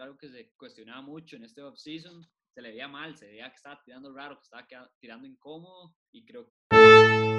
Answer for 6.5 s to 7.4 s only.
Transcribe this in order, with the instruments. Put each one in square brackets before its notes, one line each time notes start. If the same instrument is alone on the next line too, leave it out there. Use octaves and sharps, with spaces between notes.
[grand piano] A2 A3 [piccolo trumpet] A4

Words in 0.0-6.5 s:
algo que se cuestionaba mucho en este offseason, se le veía mal, se veía que estaba tirando raro, que estaba tirando incómodo. Y creo